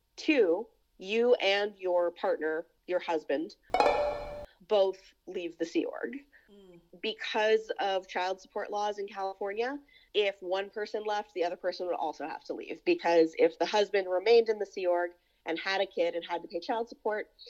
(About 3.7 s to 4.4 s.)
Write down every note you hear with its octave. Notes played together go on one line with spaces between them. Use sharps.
F#5
G#5
D5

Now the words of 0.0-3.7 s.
Two, you and your partner your husband